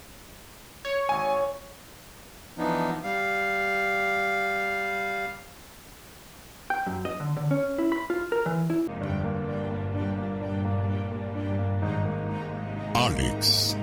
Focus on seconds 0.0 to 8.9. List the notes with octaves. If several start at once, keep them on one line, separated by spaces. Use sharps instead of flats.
C#5
G#1 G#5
E3 F3 B3 D4 D#4
G3 F5
G5
F#2
D#5
D3
D3
C#4
E4
B5
F4
A#4
E3
E4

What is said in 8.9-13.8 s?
Alex,